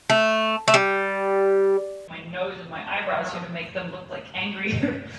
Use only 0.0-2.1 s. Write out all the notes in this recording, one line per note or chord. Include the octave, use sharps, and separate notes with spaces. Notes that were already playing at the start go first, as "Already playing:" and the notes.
A3
A3
G3